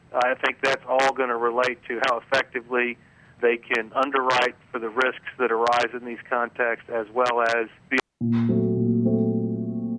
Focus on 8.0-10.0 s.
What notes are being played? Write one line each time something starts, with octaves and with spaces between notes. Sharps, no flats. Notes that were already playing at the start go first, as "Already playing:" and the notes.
A#2
F#3 A3 C4
A#2
F#3 A3 C4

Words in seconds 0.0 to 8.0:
I think that's all going to relate to how effectively they can underwrite for the risks that arise in these contexts as well as be